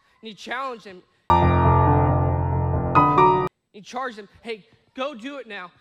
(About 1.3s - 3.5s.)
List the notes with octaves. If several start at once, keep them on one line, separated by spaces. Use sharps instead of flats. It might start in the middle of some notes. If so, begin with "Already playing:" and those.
Already playing: F2 A#5 D6
F1
F1
D3
F2
F1
F1
F1
D3 B5 D#6
F#3 A#5 D6